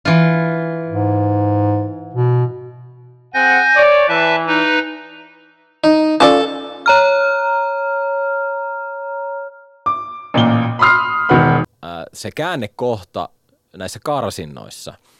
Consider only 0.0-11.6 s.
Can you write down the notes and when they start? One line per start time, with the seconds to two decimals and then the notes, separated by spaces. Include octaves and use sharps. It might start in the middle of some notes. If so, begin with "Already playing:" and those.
0.05 E3 F4
0.87 G#2
2.14 B2
3.34 C4 G#4 F#5 G#5 G6 A#6
3.76 C#5 D5
4.08 E3 B4 E5 A5
4.47 D#4 B4
5.84 D#4
6.20 C#4 F4 A4 D5 A5
6.86 C#5 A#5 F6
9.86 D6
10.34 A1 A#2 A#3 G7
10.79 B5 C6 D#6 F6 C7
11.29 E1 D#3 B3 B4 F#5 B5